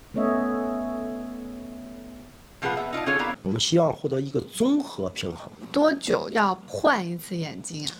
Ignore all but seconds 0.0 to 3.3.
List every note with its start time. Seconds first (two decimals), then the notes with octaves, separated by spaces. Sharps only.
0.14 A3 B3 C#4 C#5 D#5 E5
2.62 A#2 F3 F4 G#4 B4 F#5
2.77 B3 E5
2.93 D#4 F4 D5 A5
3.06 D3 C#4 F4 G#4 C#5 F5
3.19 B3 E4 A#4 D5 F5 A#5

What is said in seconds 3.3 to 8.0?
我们希望获得一个综合平衡。多久要换一次眼镜啊？